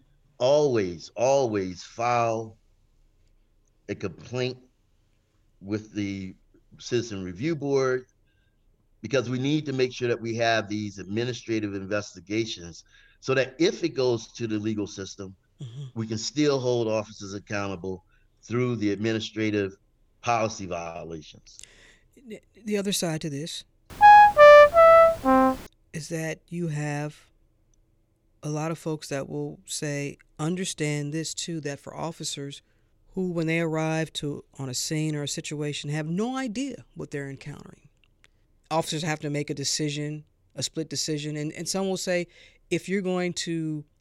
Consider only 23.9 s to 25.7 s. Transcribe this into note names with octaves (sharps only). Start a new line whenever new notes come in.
G#5
D5
E5
C4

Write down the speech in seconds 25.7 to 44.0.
is that you have a lot of folks that will say understand this too that for officers who when they arrive to on a scene or a situation have no idea what they're encountering officers have to make a decision a split decision and, and some will say if you're going to